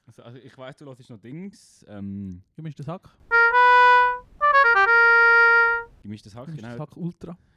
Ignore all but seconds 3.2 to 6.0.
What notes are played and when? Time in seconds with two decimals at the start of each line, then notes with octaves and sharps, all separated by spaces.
3.32 A#4
3.53 B4
4.42 D5
4.53 C#5
4.64 A#4
4.75 G4
4.87 A#4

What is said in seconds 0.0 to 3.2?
Also, also ich weiß, du hörst noch Dings. Ähm, Gemischtes Hack.